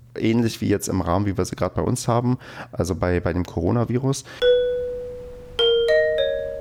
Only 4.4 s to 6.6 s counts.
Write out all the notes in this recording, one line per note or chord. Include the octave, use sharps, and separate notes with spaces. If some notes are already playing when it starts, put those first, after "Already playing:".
B4
A#4
D#5
C#5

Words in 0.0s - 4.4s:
ähnlich wie jetzt im Rahmen, wie wir sie gerade bei uns haben, also bei, bei dem Coronavirus,